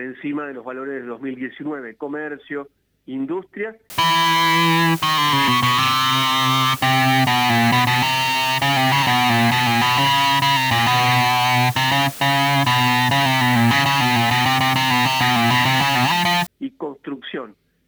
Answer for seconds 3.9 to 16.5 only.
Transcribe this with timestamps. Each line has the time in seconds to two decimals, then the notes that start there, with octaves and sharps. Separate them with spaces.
3.98 E3
5.03 D#3
5.18 D3
5.33 C#3
5.47 B2
5.63 B2
5.78 C3
6.82 C3
7.27 B2
7.50 A#2
7.72 B2
7.87 B2
8.02 C3
8.62 C#3
8.77 C3
8.92 C#3
9.02 C3
9.07 B2
9.29 A#2
9.52 B2
9.67 A#2
9.81 B2
9.97 C#3
10.42 C#3
10.56 C3
10.71 A#2
10.86 B2
11.76 C3
11.92 C#3
12.21 C#3
12.67 B2
13.11 C#3
13.26 C3
13.41 B2
13.56 A#2
13.71 C#3
13.86 C#3
14.01 B2
14.16 A#2
14.31 B2
14.46 C3
14.61 C3
14.76 C3
14.90 B2
15.05 C3
15.21 B2
15.36 A#2
15.50 B2
15.65 C3
15.80 C#3
15.95 B2
16.10 F3
16.25 F3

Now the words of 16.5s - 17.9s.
y construcción.